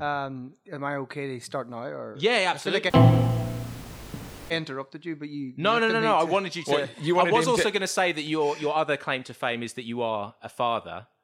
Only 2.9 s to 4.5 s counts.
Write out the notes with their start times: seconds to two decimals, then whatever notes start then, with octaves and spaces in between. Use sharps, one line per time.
2.94 A#1 E3 C4